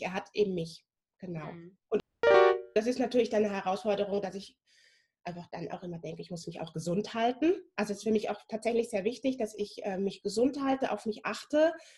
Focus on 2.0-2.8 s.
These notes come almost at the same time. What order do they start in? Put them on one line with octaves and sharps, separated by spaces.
A#4 D5 G4 F#4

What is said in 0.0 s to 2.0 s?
Er hat eben mich. Genau. Mhm. Und